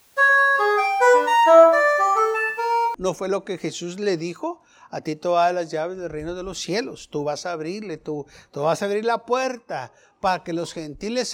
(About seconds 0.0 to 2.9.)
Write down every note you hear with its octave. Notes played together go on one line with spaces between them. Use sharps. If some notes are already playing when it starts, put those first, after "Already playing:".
C#5
G#4
G5
B4
D4
A#5
E4
D5
G4
A4
A5
A#4